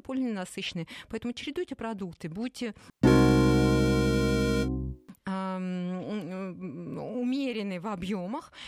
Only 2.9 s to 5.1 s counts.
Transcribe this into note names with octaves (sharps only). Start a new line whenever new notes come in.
C2 G#3 C4 D#4 F#4 A#4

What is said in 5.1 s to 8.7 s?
эм, умеренны в объемах